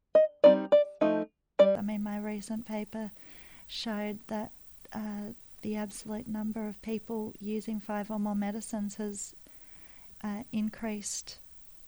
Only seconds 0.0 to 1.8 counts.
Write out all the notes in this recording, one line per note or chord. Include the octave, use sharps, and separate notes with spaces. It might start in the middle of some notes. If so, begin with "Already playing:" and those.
D#5
G3 C4 D#4 D5
D5
F3 A3 D#4
G3 D5